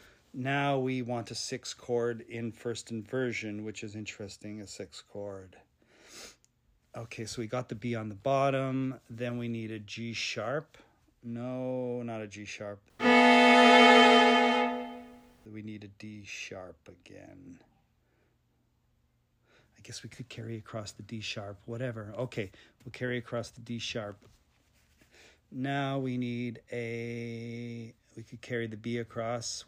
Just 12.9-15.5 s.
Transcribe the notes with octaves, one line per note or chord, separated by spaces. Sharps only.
B3 A4 D#5 F5 G#5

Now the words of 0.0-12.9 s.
Now we want a six chord in first inversion, which is interesting, a six chord. Okay, so we got the B on the bottom. Then we need a G sharp. No, not a G sharp.